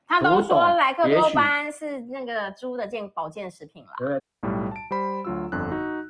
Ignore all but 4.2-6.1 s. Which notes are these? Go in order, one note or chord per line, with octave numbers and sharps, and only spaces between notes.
B1 A2 G3
A5 D7
G3 C5 B5
D2 F#3 F4 F#4 E6
G1 F2 D3 F#6
D#4 F#4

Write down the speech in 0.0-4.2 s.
他都说莱克多巴胺是那个猪的健保健食品了， 对不对？